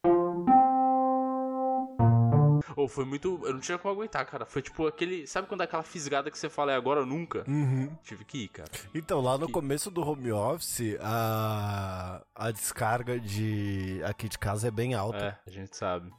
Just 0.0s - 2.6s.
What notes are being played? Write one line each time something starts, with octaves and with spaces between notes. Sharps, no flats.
F3
C4
A#2
D3